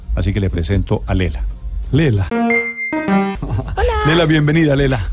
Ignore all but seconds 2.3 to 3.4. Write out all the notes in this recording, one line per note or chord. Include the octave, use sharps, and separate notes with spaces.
A#3
C7
D#4
G3